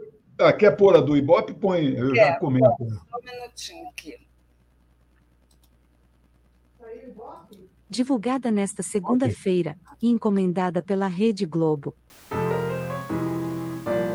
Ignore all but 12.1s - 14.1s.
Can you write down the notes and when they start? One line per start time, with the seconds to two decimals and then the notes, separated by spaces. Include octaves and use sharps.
12.31 F2 C3 F3 G#3 A4
12.51 A#4
12.69 C5
12.90 C#5
13.09 F2 C3 E3 G#3
13.86 C2 A#2 F3 D5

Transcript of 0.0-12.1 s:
Ah, quer pôr a do Ibope? Põe, eu já comento. Um minutinho aqui. Divulgada nesta segunda-feira e encomendada pela Rede Globo,